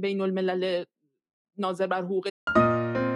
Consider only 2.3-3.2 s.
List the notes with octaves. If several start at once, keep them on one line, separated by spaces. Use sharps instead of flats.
F6
A#2 D#5 D#6
C4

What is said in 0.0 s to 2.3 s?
بین الملل ناظر بر حقوق